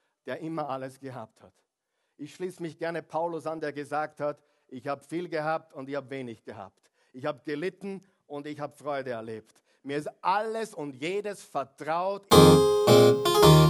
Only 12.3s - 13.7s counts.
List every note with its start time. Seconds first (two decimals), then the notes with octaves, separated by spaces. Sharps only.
12.31 F2 D#3 A#3 G#4 C5
12.87 A#2 G#3 C4
13.26 F4
13.35 G#4
13.43 D#2 D#3 A#3 F4 A#4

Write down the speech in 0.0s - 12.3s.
der immer alles gehabt hat. Ich schließe mich gerne Paulus an, der gesagt hat, ich habe viel gehabt und ich habe wenig gehabt ich habe gelitten und ich habe Freude erlebt. Mir ist alles und jedes vertraut.